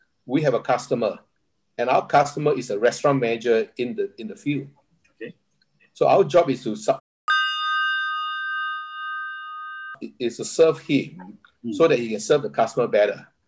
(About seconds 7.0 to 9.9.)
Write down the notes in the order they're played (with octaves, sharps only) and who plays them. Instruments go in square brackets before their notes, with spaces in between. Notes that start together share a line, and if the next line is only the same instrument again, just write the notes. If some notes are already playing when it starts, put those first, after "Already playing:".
[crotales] D#6 G6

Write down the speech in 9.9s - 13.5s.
is to serve him mm. so that he can serve the customer better.